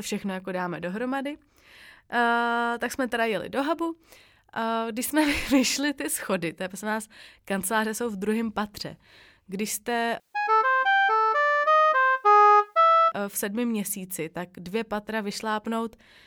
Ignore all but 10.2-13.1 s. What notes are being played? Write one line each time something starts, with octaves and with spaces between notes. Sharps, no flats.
G#5
A4
C5
G5
A4
D5
D#5
C5
G#4
E5